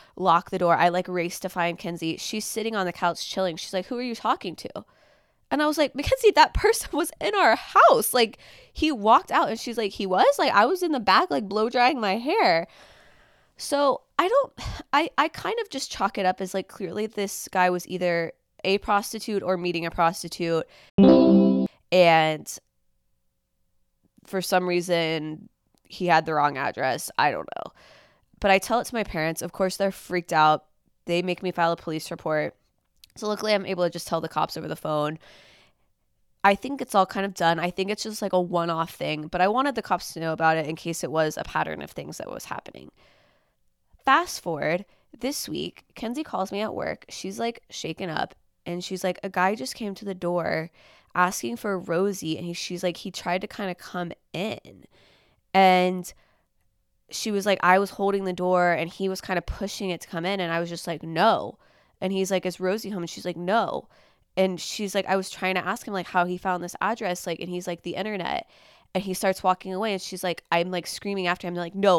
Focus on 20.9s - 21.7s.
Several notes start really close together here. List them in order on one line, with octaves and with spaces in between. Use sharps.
G3 C4 E4